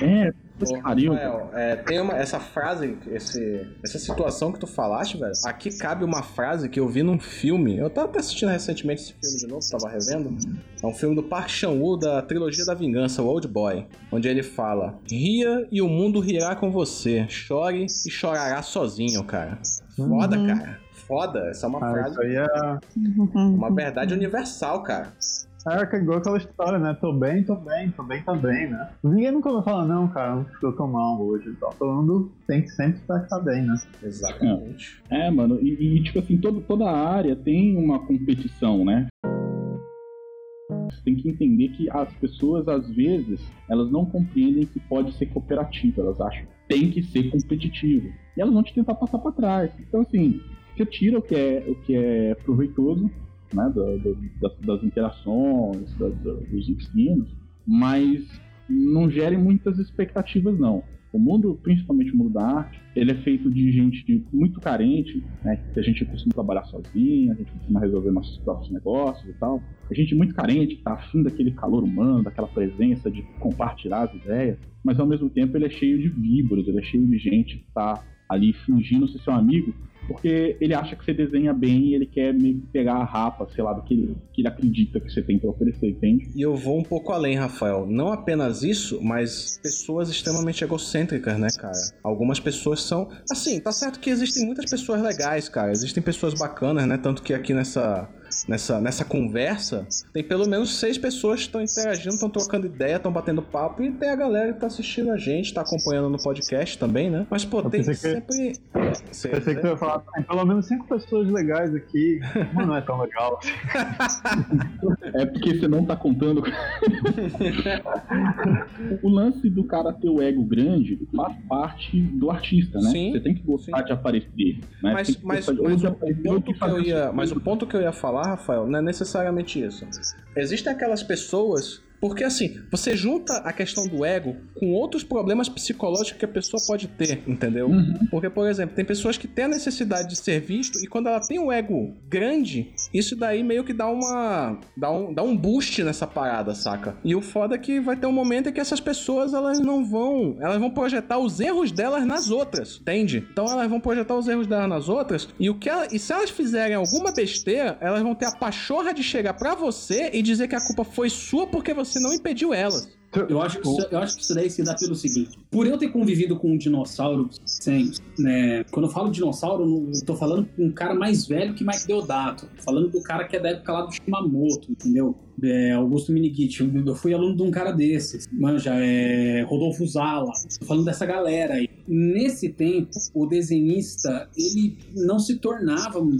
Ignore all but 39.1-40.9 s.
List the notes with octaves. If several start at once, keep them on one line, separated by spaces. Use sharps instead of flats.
C3 F3 G#3 A#4
D#3 G#3